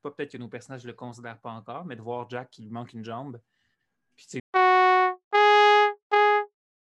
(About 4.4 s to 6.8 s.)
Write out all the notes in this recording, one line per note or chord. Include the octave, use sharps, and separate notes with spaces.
F#4
G#4
G#4